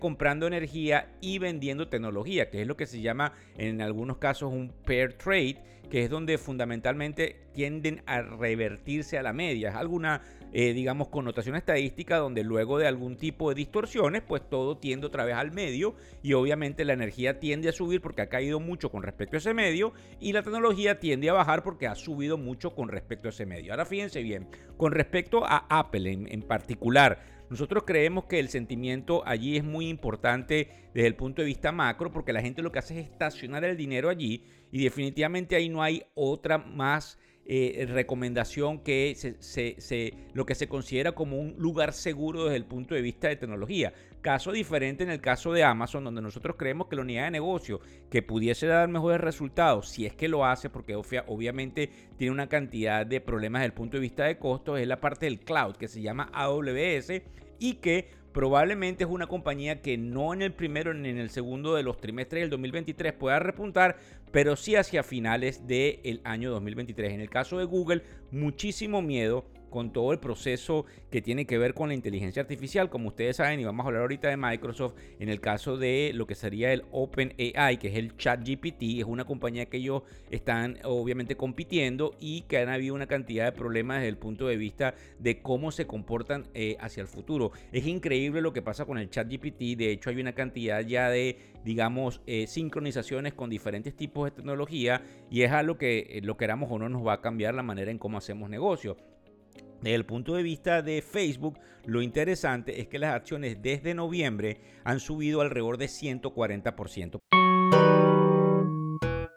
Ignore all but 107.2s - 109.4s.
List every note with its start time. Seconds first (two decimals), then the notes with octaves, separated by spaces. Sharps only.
107.33 F#3 C#6
107.72 D#3 G3 D#4 B4
109.02 E1 E3